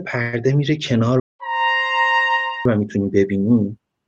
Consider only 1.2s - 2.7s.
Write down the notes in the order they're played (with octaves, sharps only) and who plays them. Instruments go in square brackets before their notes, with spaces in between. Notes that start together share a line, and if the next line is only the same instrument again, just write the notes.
[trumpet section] C5 A#5